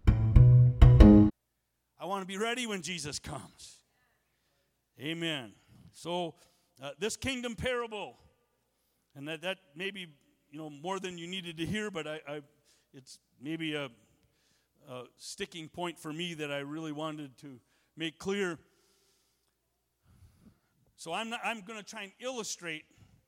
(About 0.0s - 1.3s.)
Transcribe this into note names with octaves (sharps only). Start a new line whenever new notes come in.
A2
B2
B2
G#2